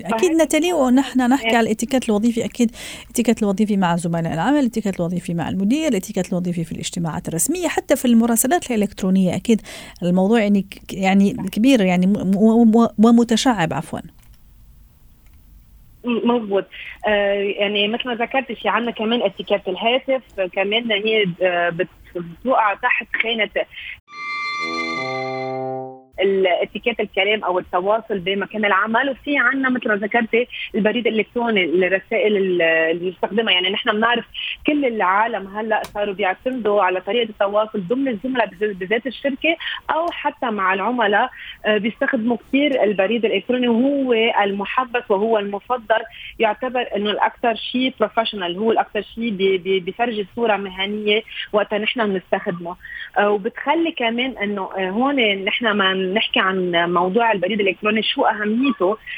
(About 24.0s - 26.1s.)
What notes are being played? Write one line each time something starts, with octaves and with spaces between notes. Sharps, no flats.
D6 C7
E2
C3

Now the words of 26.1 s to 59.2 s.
إتيكيت الكلام أو التواصل بمكان العمل. وفي عندنا مثل ما ذكرتي البريد الإلكتروني الرسائل اللي يستخدمها. يعني نحن بنعرف كل العالم هلأ صاروا بيعتمدوا على طريقة التواصل ضمن الزملاء بذات الشركة أو حتى مع العملاء. آه، بيستخدموا كثير البريد الإلكتروني وهو المحبذ وهو المفضل. يعتبر إنه الأكثر شيء professional هو الأكثر شيء بيفرجي صورة مهنية وقتها نحن بنستخدمه. آه، وبتخلي كمان إنه آه، هون نحن ما نحكي عن موضوع البريد الإلكتروني شو أهميته؟